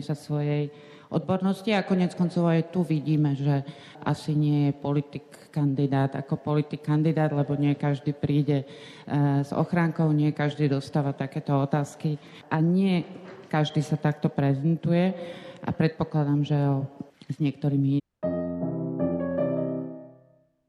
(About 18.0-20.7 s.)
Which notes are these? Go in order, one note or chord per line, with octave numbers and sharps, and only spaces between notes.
F2 D#5
C3 E3
F2 D5
C#5
C3 E3 D5
D#5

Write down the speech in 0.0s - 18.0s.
sa svojej odbornosti. A konec koncov aj tu vidíme, že asi nie je politik kandidát ako politik kandidát, lebo nie každý príde e, s ochránkou, nie každý dostáva takéto otázky a nie každý sa takto prezentuje. A predpokladám, že o s niektorými